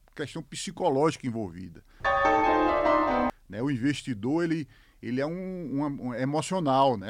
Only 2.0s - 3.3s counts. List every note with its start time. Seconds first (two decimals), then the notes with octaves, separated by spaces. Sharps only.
2.05 C#5 G5 C#6 D#6 A6
2.25 D#4 A4 G5
2.44 D#4 F4 C5 G#5
2.66 D5 E5 F5
2.85 D4 D#4 D5 E5 A#5 C6
3.07 B3 C4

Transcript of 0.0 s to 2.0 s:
questão psicológica envolvida.